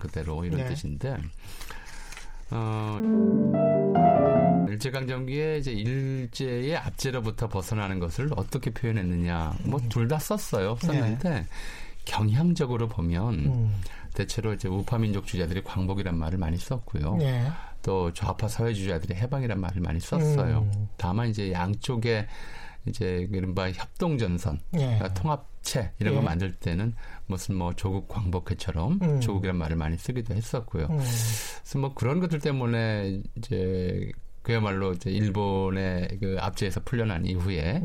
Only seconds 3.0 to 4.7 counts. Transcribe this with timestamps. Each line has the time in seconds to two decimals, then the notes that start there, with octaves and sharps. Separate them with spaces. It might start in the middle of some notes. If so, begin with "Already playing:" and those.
Already playing: A3
3.13 G2
3.33 D3
3.54 A#3 E5
3.74 G3
3.95 E2 F5
4.05 E5
4.15 C#3 D5
4.25 E5
4.35 F2 F5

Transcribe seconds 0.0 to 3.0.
그대로 이런 네. 뜻인데 어,